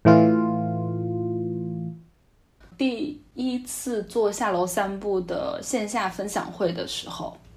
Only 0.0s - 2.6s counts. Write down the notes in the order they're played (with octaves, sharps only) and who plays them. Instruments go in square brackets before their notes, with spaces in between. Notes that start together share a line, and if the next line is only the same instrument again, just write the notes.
[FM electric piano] A2 E3 F4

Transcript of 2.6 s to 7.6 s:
第一次做下楼散步的线下分享会的时候，